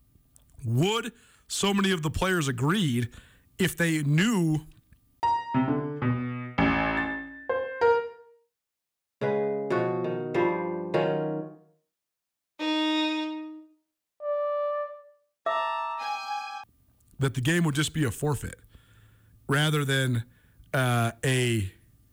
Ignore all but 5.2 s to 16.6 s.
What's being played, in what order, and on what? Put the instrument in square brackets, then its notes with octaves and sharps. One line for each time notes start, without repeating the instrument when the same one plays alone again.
[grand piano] A#5
C3
D3
B2
A1
A6
C5
A#4
[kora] C#3 G#3 B4
B2 F3 F#4
D#3
G2 F3 G3 C5
D#3 F#3 C#4 F4
[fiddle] D#4
[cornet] D5
[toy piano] E5 [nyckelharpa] A5 A#5 [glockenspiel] D6 E6
[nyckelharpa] G5 [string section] G#5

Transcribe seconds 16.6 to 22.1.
that the game would just be a forfeit rather than uh, a